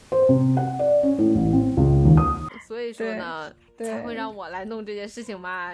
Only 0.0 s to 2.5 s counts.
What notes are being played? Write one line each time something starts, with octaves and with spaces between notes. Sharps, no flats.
C5
C3
F#5
D5
C#4
A2
A1
C4
C#2
D#2
D#6